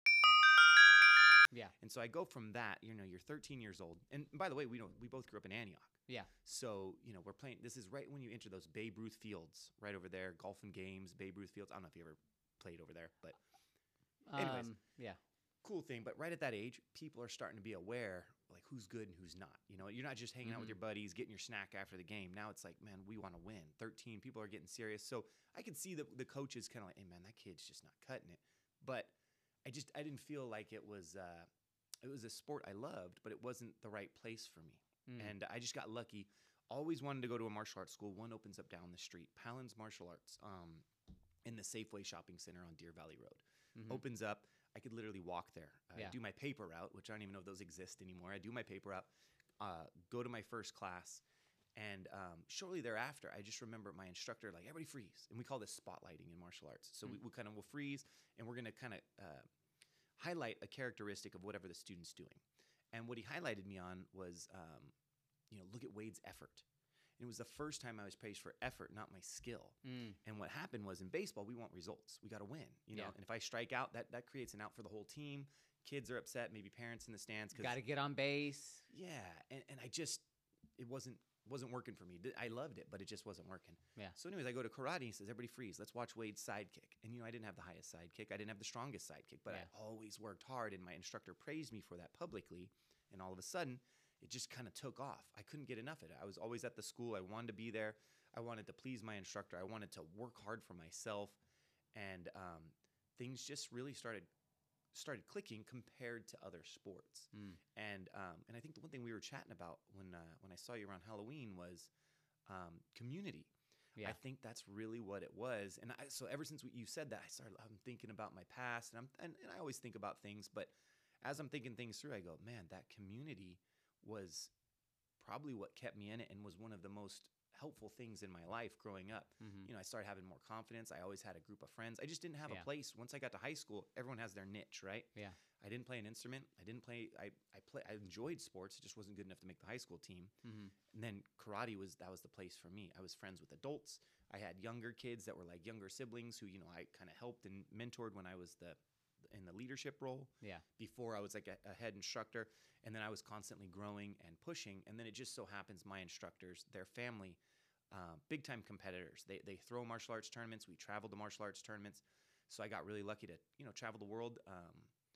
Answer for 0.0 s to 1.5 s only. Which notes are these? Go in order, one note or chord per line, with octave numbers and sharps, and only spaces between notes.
D7
D#6
G6
F6
G#6
D7
A6
D7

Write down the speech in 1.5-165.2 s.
Yeah. And so I go from that. You know, you're 13 years old, and by the way, we know we both grew up in Antioch. Yeah. So, you know, we're playing. This is right when you enter those Babe Ruth fields, right over there, Golf and Games, Babe Ruth fields. I don't know if you ever played over there, but Anyways. Um, yeah. cool thing. But right at that age, people are starting to be aware, like who's good and who's not. You know, you're not just hanging out with your buddies, getting your snack after the game. Now it's like, man, we want to win. 13 people are getting serious. So I could see that the coaches kind of like, hey, man, that kid's just not cutting it. But I just, I didn't feel like it was, uh, it was a sport I loved, but it wasn't the right place for me. And I just got lucky. Always wanted to go to a martial arts school. One opens up down the street, Palin's Martial Arts, um, in the Safeway Shopping Center on Deer Valley Road. Opens up. I could literally walk there. I Yeah. do my paper route, which I don't even know if those exist anymore. I do my paper route, uh, go to my first class, and um, shortly thereafter, I just remember my instructor like, "Everybody freeze," and we call this spotlighting in martial arts. So we, we kind of will freeze, and we're gonna kind of uh, highlight a characteristic of whatever the student's doing. And what he highlighted me on was, um, you know, look at Wade's effort. It was the first time I was praised for effort, not my skill. Mm. And what happened was in baseball, we want results. We got to win, you know. Yeah. And if I strike out, that that creates an out for the whole team. Kids are upset, maybe parents in the stands Got to get on base. yeah, and, and I just it wasn't wasn't working for me. I loved it, but it just wasn't working. Yeah. So, anyways, I go to karate. And he says, "Everybody freeze. Let's watch Wade's sidekick." And you know, I didn't have the highest sidekick. I didn't have the strongest sidekick, but Yeah. I always worked hard, and my instructor praised me for that publicly. And all of a sudden, it just kind of took off. I couldn't get enough of it. I was always at the school. I wanted to be there. I wanted to please my instructor. I wanted to work hard for myself, and um, things just really started started clicking compared to other sports. And um, and I think the one thing we were chatting about when uh, when I saw you around Halloween was um, community. Yeah. I think that's really what it was. And I, so ever since we, you said that, I started I'm thinking about my past, and I'm and, and I always think about things, but as I'm thinking things through, I go, man, that community was probably what kept me in it and was one of the most helpful things in my life growing up. You know, I started having more confidence. I always had a group of friends. I just didn't have Yeah. a place. Once I got to high school, everyone has their niche, right? Yeah. I didn't play an instrument. I didn't play. I I play. I enjoyed sports. It just wasn't good enough to make the high school team. Mm-hmm. And then karate was that was the place for me. I was friends with adults. I had younger kids that were like younger siblings who you know I kind of helped and mentored when I was the in the leadership role. Yeah. Before I was like a, a head instructor, and then I was constantly growing and pushing. And then it just so happens my instructors, their family, uh, big time competitors. They they throw martial arts tournaments. We travel to martial arts tournaments. So I got really lucky to you know travel the world. Um,